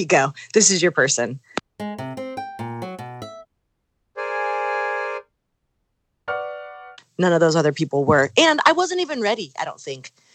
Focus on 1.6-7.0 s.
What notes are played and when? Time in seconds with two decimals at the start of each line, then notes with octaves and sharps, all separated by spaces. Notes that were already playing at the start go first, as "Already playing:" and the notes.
1.80 G#3
1.98 C3
2.17 C4
2.37 G5
2.59 A#2
2.82 F#3
2.99 B2
3.22 E5
4.17 G#4 A#4 C5 D5 G#5
6.28 B4 D5 F#5 C#6 F6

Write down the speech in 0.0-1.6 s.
you go. This is your person.